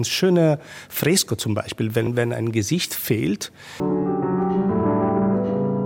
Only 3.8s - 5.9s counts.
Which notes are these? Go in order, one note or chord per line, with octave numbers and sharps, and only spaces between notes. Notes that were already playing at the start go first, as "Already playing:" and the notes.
Already playing: D3 F#3
C#4
G4
F#3
G4
G3
A2
D4
G4
G3
B3
C#3